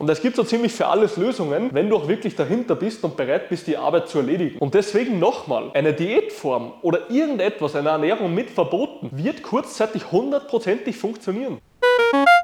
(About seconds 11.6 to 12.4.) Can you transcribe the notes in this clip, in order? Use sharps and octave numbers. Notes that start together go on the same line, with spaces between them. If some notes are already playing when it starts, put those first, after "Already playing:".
B4
A#4
C#4
F5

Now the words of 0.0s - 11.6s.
Und es gibt so ziemlich für alles Lösungen, wenn du auch wirklich dahinter bist und bereit bist, die Arbeit zu erledigen. Und deswegen nochmal, eine Diätform oder irgendetwas, eine Ernährung mit Verboten, wird kurzzeitig hundertprozentig funktionieren.